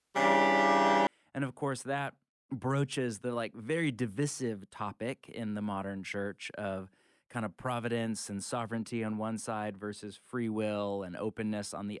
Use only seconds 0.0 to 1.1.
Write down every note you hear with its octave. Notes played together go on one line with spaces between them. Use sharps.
C#3 E3 G3 D4 G4